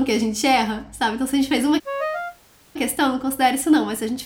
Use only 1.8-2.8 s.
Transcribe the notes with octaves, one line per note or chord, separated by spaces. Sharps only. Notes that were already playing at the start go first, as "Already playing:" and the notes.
C#5
D#5
F5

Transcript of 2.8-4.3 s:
questão, não considera isso não, mas se a gente